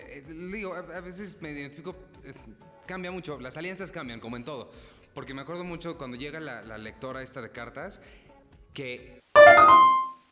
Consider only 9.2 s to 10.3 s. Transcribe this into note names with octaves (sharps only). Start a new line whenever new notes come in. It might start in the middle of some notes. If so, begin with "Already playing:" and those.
D5
F5
D#6
C6